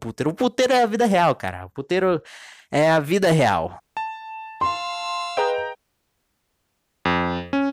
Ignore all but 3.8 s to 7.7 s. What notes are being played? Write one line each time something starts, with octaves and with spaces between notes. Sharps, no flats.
A5
F5 C6 E6
G#4 B4 D#5 G5 A#5 G6
F2
C#4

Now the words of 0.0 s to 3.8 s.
puteiro. O puteiro é a vida real, cara. O puteiro é a vida real.